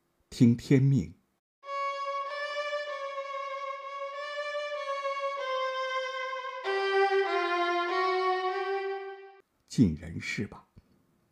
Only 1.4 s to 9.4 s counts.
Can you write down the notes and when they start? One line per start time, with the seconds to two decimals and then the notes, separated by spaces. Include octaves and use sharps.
1.65 C#5
2.27 D5
2.90 C#5
3.83 C#5
4.15 D5
4.77 C#5
5.39 C5
6.64 G4
7.26 F4
7.89 F#4
8.51 G4